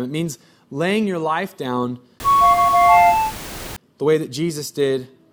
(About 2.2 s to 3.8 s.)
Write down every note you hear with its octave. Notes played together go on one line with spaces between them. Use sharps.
C#6
F5
C#6
F5
A5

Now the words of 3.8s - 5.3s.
the way that Jesus did